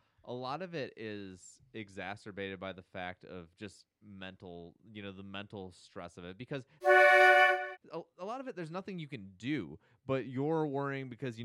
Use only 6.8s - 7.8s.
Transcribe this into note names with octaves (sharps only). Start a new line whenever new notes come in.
F#4 D5